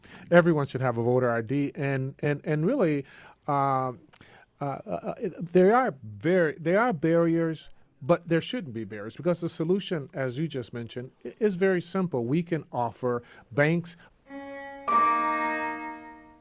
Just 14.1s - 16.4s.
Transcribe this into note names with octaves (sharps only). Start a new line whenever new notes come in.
C#4
A#3 D#4 D6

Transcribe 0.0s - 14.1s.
everyone should have a voter ID, and and and really, um, uh, uh, there are very there are barriers, but there shouldn't be barriers because the solution, as you just mentioned, is very simple. We can offer banks.